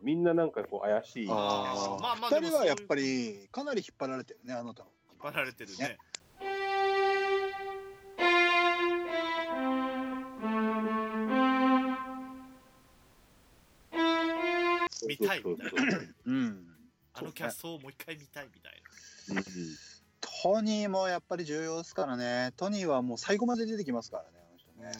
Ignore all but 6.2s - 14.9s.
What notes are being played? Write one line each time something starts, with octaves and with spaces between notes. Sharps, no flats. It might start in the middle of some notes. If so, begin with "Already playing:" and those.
G4
F4
E4
C4
A3
A3
C4
E4
F4